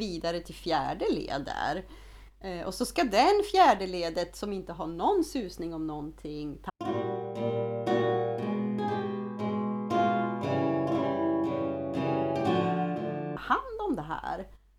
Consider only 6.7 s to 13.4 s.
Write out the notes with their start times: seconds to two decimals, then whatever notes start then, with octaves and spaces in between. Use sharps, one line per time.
6.81 F4
6.85 A#2 G3 F#4
7.35 A#2 G3
7.86 A#2 G3 F#4
8.38 B2 G#3
8.78 G#4
8.88 B2 G#3 G4
9.39 B2 G#3
9.90 B2 G#3 F4
10.41 F#2 C#3 E3 G3
10.87 F4
10.92 F#2 C#3 E3 G3 E4
11.44 F#2 C#3 E3 G3
11.94 F#2 C#3 E3 G3
12.35 G4
12.45 D2 D3 F3 F#4
12.96 D2 D3 F3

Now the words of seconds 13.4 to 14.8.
hand om det här.